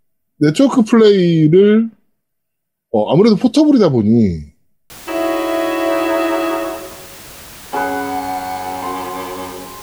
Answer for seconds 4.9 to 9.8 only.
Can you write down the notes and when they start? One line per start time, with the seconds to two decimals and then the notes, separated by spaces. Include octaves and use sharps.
5.07 D#4 E4 F#4 G#4 C#5 E5
7.73 F#2 C#4 G#4 B4 F#5
8.82 C6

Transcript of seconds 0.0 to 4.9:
네트워크 플레이를, 어, 아무래도 포터블이다 보니,